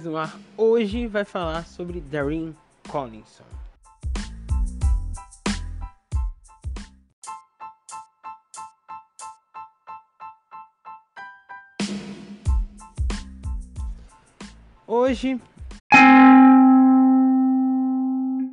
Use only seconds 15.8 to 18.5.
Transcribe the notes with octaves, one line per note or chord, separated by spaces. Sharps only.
C4 G#5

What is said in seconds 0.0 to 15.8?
no ar hoje vai falar sobre Darren Collinson. Hoje,